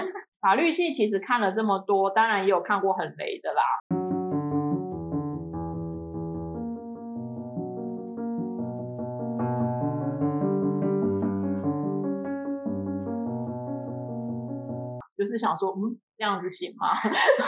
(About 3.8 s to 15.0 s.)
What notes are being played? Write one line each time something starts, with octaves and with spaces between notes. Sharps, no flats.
F#3
F#3
D3
D3
F#3
E2
D3
E2
E2
E2
E2
E2
E2
A#3
A#3
A#3
B2
B2
F#3
A#3
A#3
A#3
F#3
B2
B2
B2
A#3
B2
B2
D3
C#4
D3
G3
D3
G3
G2
G2
C#4
D3
G3
C#4
C#4
C#4
G2
C#4
A#3
B2
B2
C#4
B2
A#3
B2
C#4
B2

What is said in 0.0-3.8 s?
法律系其实看了这么多，当然也有看过很雷的啦，